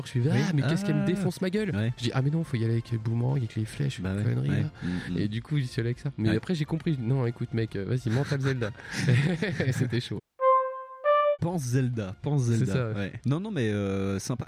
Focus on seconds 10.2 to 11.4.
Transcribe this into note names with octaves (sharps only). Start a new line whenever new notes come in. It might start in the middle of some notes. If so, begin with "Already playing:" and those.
C5
D5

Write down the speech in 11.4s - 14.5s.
Pense Zelda, pense Zelda. ça. Non, non, mais euh, sympa.